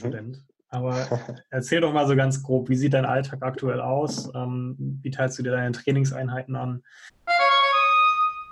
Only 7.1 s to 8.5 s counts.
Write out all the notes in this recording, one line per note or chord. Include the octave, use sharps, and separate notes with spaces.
F5
C#5
C#6
C#5
D#6